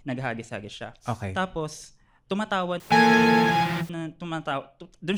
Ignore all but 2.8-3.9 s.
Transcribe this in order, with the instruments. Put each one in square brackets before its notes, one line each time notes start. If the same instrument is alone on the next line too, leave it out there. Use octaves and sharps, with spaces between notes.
[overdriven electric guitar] E3 F3 [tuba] A#3 [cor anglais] A4 [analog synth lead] G#5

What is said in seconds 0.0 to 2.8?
naghagis-hagis siya. Okay. Tapos, tumatawa